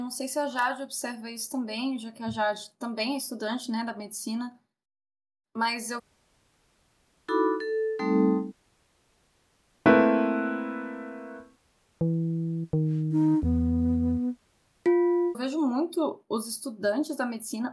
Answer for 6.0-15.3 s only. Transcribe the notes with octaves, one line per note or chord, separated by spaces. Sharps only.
D#4 E4 F#4 A4 B5 D6
A4
G3 A3 C4 D#4 A4
A3 A#3 C4 E4 A#4 B4
E3
D#3
D#4
E2 B3
F4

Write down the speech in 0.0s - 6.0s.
não sei se a Jade observa isso também, já que a Jade também é estudante né, da medicina. Mas eu